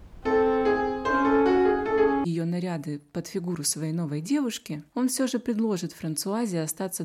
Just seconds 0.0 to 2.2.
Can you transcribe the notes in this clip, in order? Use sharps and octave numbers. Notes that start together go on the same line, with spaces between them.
C4 A4
G#4
C#4 C5
A4
F#4
G#4
C#4 A4
G#4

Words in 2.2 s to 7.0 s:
ее наряды под фигуру своей новой девушки, он все же предложит Франсуазе остаться